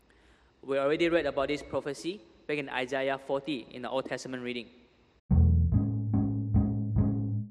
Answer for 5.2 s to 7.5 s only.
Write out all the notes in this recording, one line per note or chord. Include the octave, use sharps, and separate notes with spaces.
E2 B2 F#3 A3
A2 G#3 C#4
A2 G#3 C#4
A2 G#3 C#4
A2 G#3 C#4